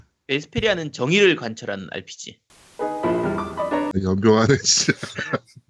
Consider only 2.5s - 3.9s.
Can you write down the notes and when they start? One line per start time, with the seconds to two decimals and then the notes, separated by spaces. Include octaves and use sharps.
2.79 D#4 G#4 B4
3.03 A#1 F3 E4 B5
3.23 E2 G3 F6
3.38 D6
3.57 D5 D#5 B5
3.71 D4 B4 C#5 A#5